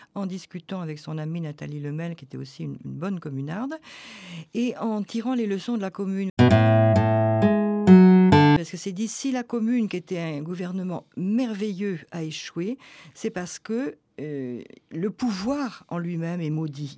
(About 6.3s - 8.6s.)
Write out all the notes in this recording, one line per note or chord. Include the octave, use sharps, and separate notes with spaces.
B2
A2
A2
G#3
F#3
D3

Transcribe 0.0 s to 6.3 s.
en discutant avec son amie Nathalie Lemel, qui était aussi une, une bonne communarde, et en tirant les leçons de la commune.